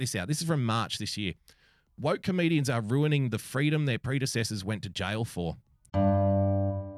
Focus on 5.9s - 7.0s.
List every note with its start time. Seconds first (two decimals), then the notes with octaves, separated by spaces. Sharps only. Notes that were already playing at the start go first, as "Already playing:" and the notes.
5.94 G2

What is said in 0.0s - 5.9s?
this out. This is from March this year. Woke comedians are ruining the freedom their predecessors went to jail for.